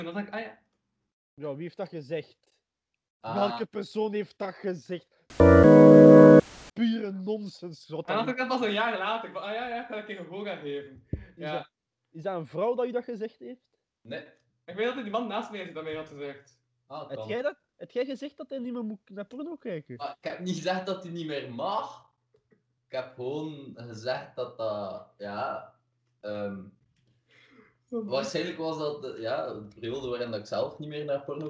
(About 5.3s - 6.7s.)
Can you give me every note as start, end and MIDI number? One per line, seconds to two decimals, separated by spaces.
5.40 5.63 41
5.40 5.63 61
5.40 5.63 64
5.40 5.63 70
5.40 5.63 71
5.40 5.63 74
5.64 6.39 51
5.64 6.39 56
5.64 6.39 59
5.64 6.39 63
5.64 6.39 71
5.64 6.39 73